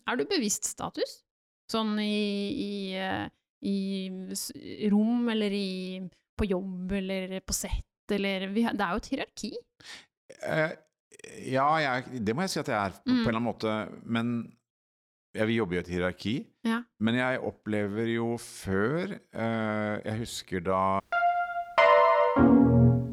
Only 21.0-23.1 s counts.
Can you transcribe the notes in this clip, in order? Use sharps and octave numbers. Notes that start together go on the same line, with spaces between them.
F5
B4 D5 E5 A#5 C6
E2 B2 A#3 C#4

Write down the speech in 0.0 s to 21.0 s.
Er du bevisst status? Sånn i, i, eh, i rom, eller i, på jobb, eller på sett, eller vi, Det er jo et hierarki. Uh, ja, jeg, det må jeg si at jeg er, på, Mm. på en eller annen måte. Men jeg vil jobbe i et hierarki. Ja. Men jeg opplever jo før uh, Jeg husker da